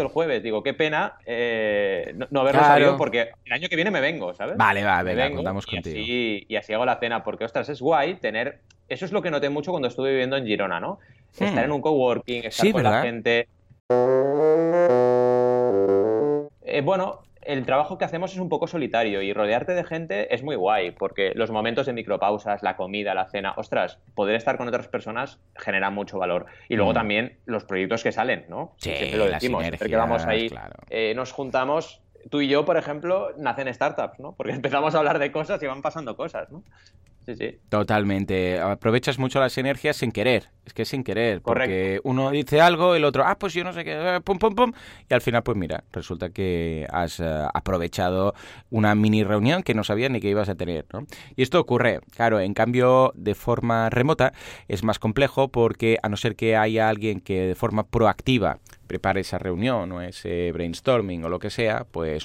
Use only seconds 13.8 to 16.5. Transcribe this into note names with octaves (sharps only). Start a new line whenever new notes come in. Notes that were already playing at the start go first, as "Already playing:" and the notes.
B2
C3
C#3
D3
D#3
E3
F3
B2
G2
G2
A2
D3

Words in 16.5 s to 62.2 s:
Bueno, el trabajo que hacemos es un poco solitario y rodearte de gente es muy guay, porque los momentos de micropausas, la comida, la cena, ostras, poder estar con otras personas genera mucho valor. Y luego Mm. también los proyectos que salen, ¿no? Sí, Siempre lo decimos, siempre que vamos ahí, claro. eh, nos juntamos. Tú y yo, por ejemplo, nacen startups, ¿no? Porque empezamos a hablar de cosas y van pasando cosas, ¿no? Sí, sí. Totalmente. Aprovechas mucho las energías sin querer. Es que sin querer. Porque Correcto. uno dice algo, el otro, ah, pues yo no sé qué, eh, pum, pum, pum. Y al final, pues mira, resulta que has eh, aprovechado una mini reunión que no sabías ni que ibas a tener, ¿no? Y esto ocurre, claro, en cambio, de forma remota es más complejo porque a no ser que haya alguien que de forma proactiva prepare esa reunión o ese brainstorming o lo que sea, pues